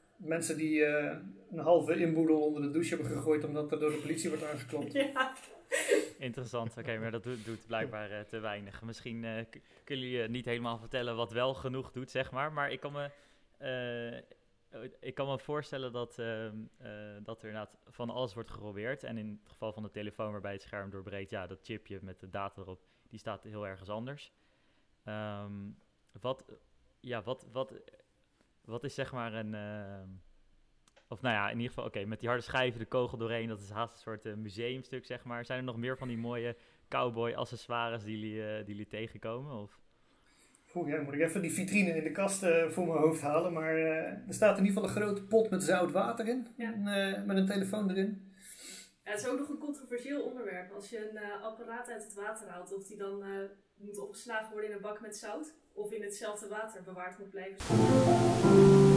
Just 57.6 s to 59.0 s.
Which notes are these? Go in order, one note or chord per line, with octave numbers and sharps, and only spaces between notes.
B1 A2 F3 A3
C4
F4
F4
D2 D3 F3 G3 C4 F4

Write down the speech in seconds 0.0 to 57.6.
Mensen die eh, een halve inboedel onder de douche hebben gegooid omdat er door de politie wordt aangeklopt. Ja. Interessant, oké, maar dat doet, doet blijkbaar eh, te weinig. Misschien eh, kunnen jullie niet helemaal vertellen wat wel genoeg doet, zeg maar. Maar ik kan me, eh, ik kan me voorstellen dat, ehm, eh, dat er inderdaad van alles wordt geprobeerd. En in het geval van de telefoon waarbij het scherm doorbreekt, ja, dat chipje met de data erop, die staat heel ergens anders. Ehm, wat, ja, wat, wat, wat is zeg maar een... ehm, of nou ja, in ieder geval, oké, met die harde schijven, de kogel doorheen, dat is haast een soort eh, museumstuk, zeg maar. Zijn er nog meer van die mooie cowboy-accessoires die jullie, eh, die jullie tegenkomen? Of? Oeh, ja, moet ik even die vitrine in de kast eh, voor mijn hoofd halen. Maar eh, er staat in ieder geval een grote pot met zout water in. Ja. En, eh, met een telefoon erin. Ja, het is ook nog een controversieel onderwerp. Als je een eh, apparaat uit het water haalt, of die dan eh, moet opgeslagen worden in een bak met zout, of in hetzelfde water bewaard moet blijven,